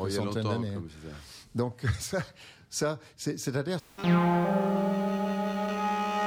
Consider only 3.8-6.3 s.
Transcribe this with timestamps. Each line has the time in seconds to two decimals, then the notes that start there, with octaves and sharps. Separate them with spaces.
3.98 G3
4.04 F3 G#3
4.44 G3
5.68 G#3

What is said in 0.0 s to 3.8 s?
Oh, il y a centaines d'années. Donc ça, ça c'est- c'est-à-dire